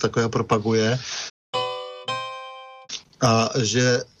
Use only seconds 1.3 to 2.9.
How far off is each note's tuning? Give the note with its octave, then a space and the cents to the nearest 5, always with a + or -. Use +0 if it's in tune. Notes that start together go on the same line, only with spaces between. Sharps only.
F#4 +40 B4 +35 D5 +20
C5 +0 D#5 +15 G5 +0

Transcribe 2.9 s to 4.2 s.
a že